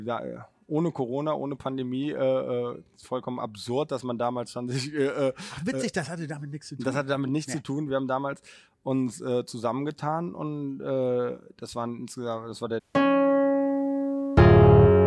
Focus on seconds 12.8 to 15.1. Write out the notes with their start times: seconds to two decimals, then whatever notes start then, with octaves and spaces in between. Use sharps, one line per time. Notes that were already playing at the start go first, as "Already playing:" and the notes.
12.95 C#4
14.37 D1 F#2 F4 G#4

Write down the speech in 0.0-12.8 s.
ja, ohne Corona, ohne Pandemie, äh, äh, vollkommen absurd, dass man damals schon sich äh, äh, Ach, witzig, das hatte damit nichts zu tun. Das hatte damit nichts Ja. zu tun. Wir haben damals uns äh, zusammengetan und äh, das waren insgesamt, das war der